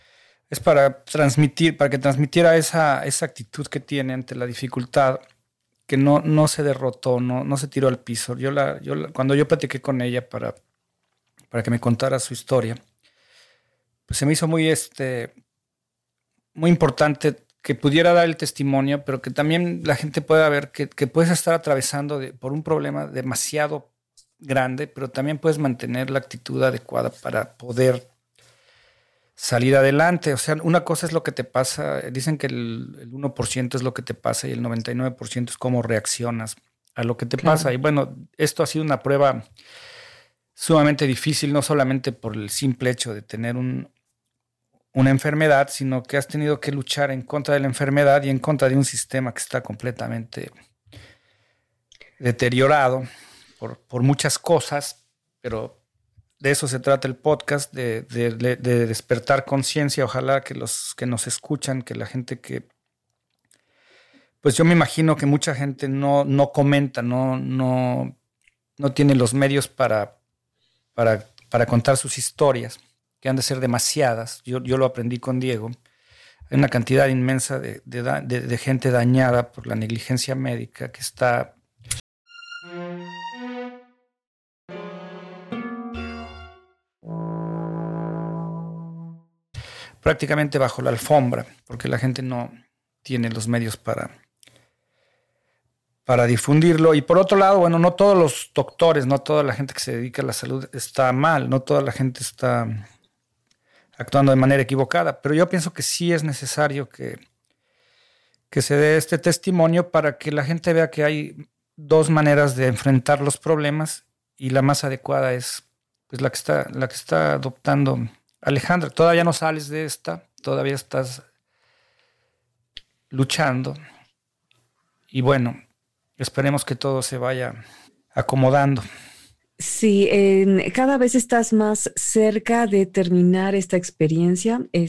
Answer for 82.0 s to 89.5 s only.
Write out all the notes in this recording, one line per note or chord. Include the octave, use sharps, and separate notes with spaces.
F6
F3
A#5
B3
F3 F#3 G#3 D5
A#3 B3
D#2 F#4 F5 F6 E7
A1 E3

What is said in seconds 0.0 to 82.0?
es para transmitir, para que transmitiera esa, esa actitud que tiene ante la dificultad que no, no se derrotó, no, no se tiró al piso. Yo la, yo cuando yo platiqué con ella para, para que me contara su historia, pues se me hizo muy, este, muy importante que pudiera dar el testimonio, pero que también la gente pueda ver que, que puedes estar atravesando por un problema demasiado grande, pero también puedes mantener la actitud adecuada para poder salir adelante. O sea, una cosa es lo que te pasa, dicen que el, 1% es lo que te pasa y el 99% es cómo reaccionas a lo que te pasa. Y bueno, esto ha sido una prueba sumamente difícil, no solamente por el simple hecho de tener un, una enfermedad, sino que has tenido que luchar en contra de la enfermedad y en contra de un sistema que está completamente deteriorado por, por muchas cosas, pero de eso se trata el podcast, de, despertar conciencia. Ojalá que los que nos escuchan, que la gente que. Pues yo me imagino que mucha gente no, no comenta, no, no, no tiene los medios para, para, para, contar sus historias, que han de ser demasiadas. Yo, yo lo aprendí con Diego. Hay una cantidad inmensa de, de gente dañada por la negligencia médica que está